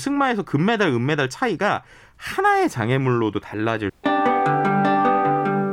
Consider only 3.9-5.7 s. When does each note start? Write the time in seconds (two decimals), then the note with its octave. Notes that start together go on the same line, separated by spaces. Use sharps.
4.06 D4 G4
4.26 B3
4.46 D3
4.65 G3
4.85 D4
5.05 B3
5.25 D3
5.45 G3